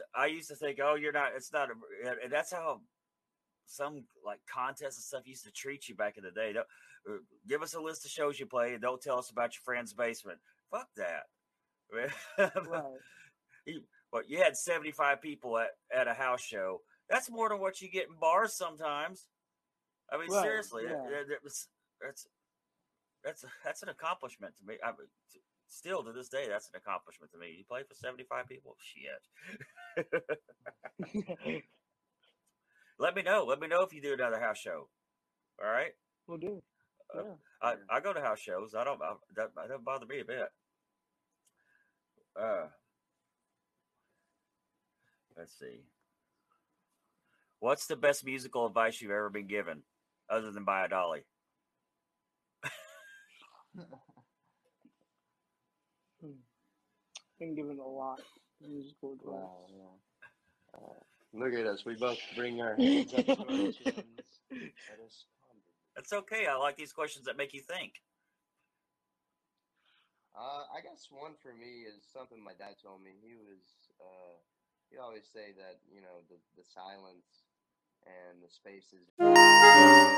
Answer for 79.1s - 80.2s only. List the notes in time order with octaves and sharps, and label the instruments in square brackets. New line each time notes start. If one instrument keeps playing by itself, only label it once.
[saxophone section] D#3 G#3 F4
[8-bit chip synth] A#5
[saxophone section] G#4 F5
G2 C#4 D4